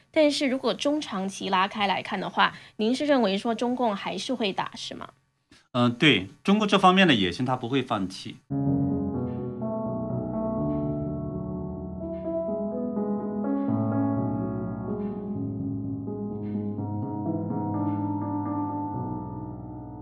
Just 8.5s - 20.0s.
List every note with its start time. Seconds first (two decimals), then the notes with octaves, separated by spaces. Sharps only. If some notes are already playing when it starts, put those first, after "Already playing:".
Already playing: E2 C#3 G#3
8.66 F#1
8.90 G#3
9.14 B2
9.38 B2
9.62 A3
9.86 B1
10.09 B1
10.33 A3
10.57 D2
10.81 E1
11.05 F#3
11.30 F#3
11.53 E1
11.77 F#3
12.00 E4
12.24 E4
12.48 G#3
12.72 B3
12.96 G#3
13.20 G#3
13.44 C#4
13.68 A2
13.92 C#4
14.16 B1
14.39 F#3
14.63 F#3
14.88 G#3
15.11 G#3
15.35 A1
15.59 A1
15.83 A1
16.07 G#3
16.31 G#2
16.54 G#3
16.78 G#2
17.03 G#2
17.26 E3
17.50 G#2
17.74 D4
17.98 D4
18.21 D4
18.45 D4
18.69 D4
18.94 B1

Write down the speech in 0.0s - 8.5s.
但是如果中长期拉开来看的话，您是认为说中共还是会打是吗？嗯，对中国这方面的野心，他不会放弃。